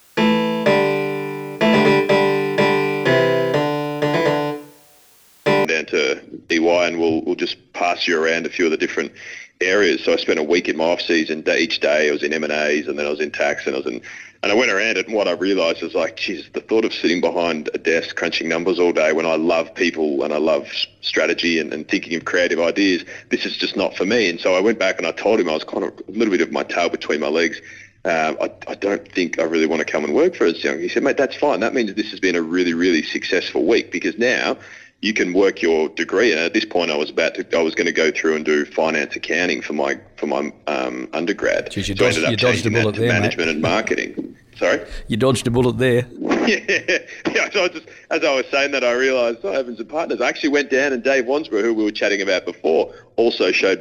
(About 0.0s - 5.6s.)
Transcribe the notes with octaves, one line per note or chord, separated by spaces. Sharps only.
E3 A3
D3 G3
E3 A3
D3 G3
D3 G3
D3 G3
D3 G3
C3 E3
D3
D3
E3
D3
D3 G3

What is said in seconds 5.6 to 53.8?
down to EY and we'll, we'll just pass you around a few of the different areas. So I spent a week in my off season. Each day I was in M&As and then I was in tax and I was in and I went around it, and what I realised was like, geez, the thought of sitting behind a desk crunching numbers all day when I love people and I love strategy and, and thinking of creative ideas, this is just not for me. And so I went back and I told him I was kind of a little bit of my tail between my legs. Um, I, I, don't think I really want to come and work for Ernst Young. He said, mate, that's fine. That means this has been a really, really successful week because now you can work your degree. And at this point, I was about to, I was going to go through and do finance accounting for my for my um, undergrad. Jeez, you, so dodged, you dodged a bullet there, management mate. and marketing. Sorry, you dodged a bullet there. yeah, yeah. So I just, as I was saying that, I realised, oh, Evans and Partners. I actually went down and Dave Wansborough, who we were chatting about before, also showed